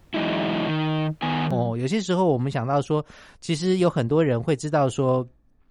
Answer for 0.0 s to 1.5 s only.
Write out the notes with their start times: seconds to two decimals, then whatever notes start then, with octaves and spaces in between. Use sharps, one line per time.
0.14 E2 F#3 G#3 D#4 E4
0.67 D#3
1.22 D#3 B3 G#5